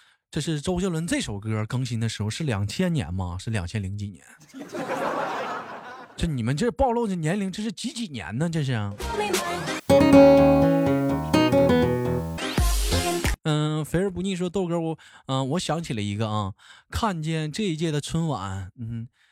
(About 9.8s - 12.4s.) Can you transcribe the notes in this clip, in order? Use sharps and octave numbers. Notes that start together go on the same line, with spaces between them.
C#3 C#4
D#4
D#2 C#4
D#2
E3
C#3
D#2
B2 D#4
C#4
E2
B3
B2
E2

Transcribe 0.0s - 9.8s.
这是周杰伦这首歌更新的时候是两千年吗？是两千零几年？这你们这暴露的年龄，这是几几年呢？这是？